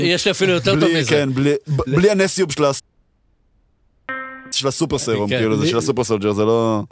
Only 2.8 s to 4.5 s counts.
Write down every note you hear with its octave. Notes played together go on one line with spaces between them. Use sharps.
C4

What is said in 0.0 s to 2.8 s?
אה, יש לי אפילו יותר טוב בלי, מזה. כן, בלי, הנסיוב של,